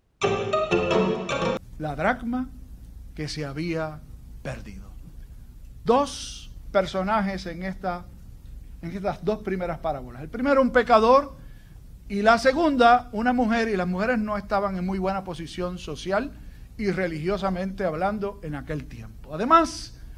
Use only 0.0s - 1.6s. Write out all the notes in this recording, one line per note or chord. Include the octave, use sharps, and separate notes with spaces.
A1 G4 C6 D6
D#5
F2 F4 A5
F#3 A3 A#3 E4
C#4 C5 D6
E3 A#3